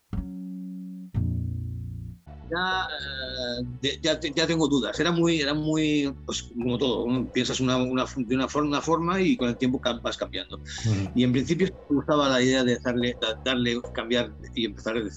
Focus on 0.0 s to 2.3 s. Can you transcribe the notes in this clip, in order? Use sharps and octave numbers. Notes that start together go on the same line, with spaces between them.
F#3 C#4
A#1 F2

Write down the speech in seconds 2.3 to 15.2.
eh, ya, ya, tengo dudas. Era muy, era muy pues, como todo, piensas una, una, de una forma, una forma y con el tiempo vas cambiando. Y en principio me gustaba la idea de darle, darle cambiar y empezar a